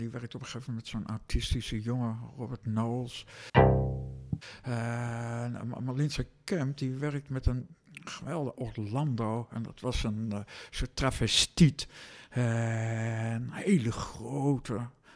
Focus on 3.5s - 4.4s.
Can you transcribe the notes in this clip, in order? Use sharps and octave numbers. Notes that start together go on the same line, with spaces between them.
C2 G2 G4 D5 A#5